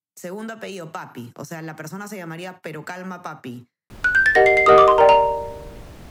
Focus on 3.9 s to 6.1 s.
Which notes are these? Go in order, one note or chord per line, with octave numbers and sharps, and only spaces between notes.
F#6
G6
A6
G4 A#4 D#5 F#5 A#6
C7
C7
G4 A#4 D#5 F#5 D#6
D6
C6
A#4 D5 G5 A#5
A#5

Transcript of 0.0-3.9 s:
Segundo apellido, Papi. O sea, la persona se llamaría Pero Calma Papi.